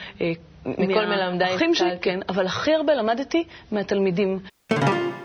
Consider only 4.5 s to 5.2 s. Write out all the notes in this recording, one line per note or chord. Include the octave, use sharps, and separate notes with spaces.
A3
D3
C#3
G3
F4